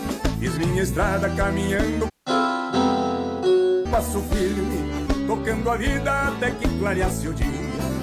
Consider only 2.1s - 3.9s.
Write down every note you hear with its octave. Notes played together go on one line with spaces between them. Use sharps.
C4 D4 E4 F4 G#4 A4
F2 C3 G#3 B3 C4 D#4
F#4 C#5